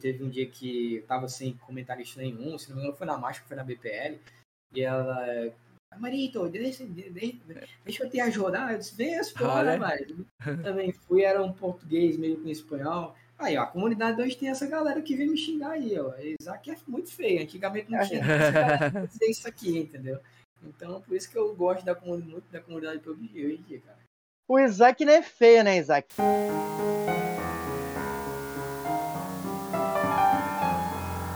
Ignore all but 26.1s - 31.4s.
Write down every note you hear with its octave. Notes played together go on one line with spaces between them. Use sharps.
G#3 G5
D#3
G#3
F3 F#5
E2
C#3
C#2
C#3
C#3
D#3 F5
F#2
G3
G3 E5
D5
G2
G#5
G5
G2
A5
F2 G#5
F1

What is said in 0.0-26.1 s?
Teve um dia que tava sem comentarista nenhum, se não me engano foi na marcha, foi na BPL. E ela Marito, deixa, deixa, deixa eu te ajudar. Eu disse, vem fora, velho. Também fui, era um português meio com espanhol. Aí, ó, a comunidade hoje tem essa galera que vem me xingar aí, ó. Isaac é muito feio. Antigamente não tinha dizer isso aqui, entendeu? Então, por isso que eu gosto da comunidade, muito da comunidade PUBG hoje em dia, cara. O Isaac não é feio, né, Isaac?